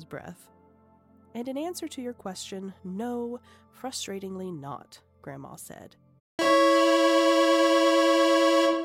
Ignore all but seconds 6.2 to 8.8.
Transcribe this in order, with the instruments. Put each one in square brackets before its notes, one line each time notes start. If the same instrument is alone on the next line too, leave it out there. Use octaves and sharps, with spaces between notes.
[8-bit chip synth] E4 C#5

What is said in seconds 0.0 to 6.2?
breath. And in answer to your question, no, frustratingly not, Grandma said.